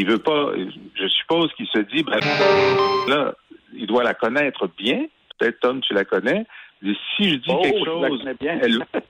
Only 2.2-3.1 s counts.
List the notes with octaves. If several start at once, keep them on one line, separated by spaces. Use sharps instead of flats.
D3 G3 G#3
G4 G#4 D5 A#5
G2 C3
C6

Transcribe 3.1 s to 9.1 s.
là, il doit la connaître bien. Peut-être Tom, tu la connais si je dis oh, quelque chose, elle,